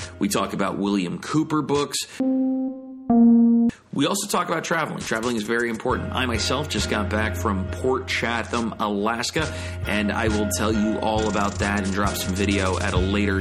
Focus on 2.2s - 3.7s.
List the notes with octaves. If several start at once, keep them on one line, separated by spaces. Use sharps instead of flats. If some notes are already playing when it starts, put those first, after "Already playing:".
Already playing: C4
A#3